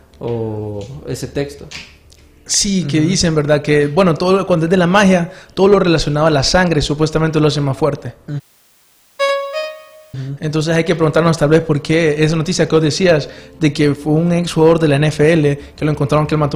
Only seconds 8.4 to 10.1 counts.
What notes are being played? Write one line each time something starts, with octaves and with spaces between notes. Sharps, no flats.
C#5
D#5